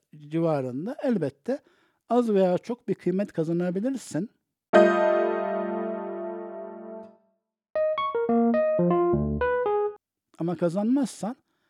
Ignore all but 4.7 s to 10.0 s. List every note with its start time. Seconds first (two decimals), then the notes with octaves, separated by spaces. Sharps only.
4.73 G3 A3 F4 D#5 G6
7.75 D#5
7.98 C#6
8.15 A#4
8.29 A#3
8.54 D#5
8.79 F3
8.90 F4
9.13 D2
9.41 B4
9.66 G#4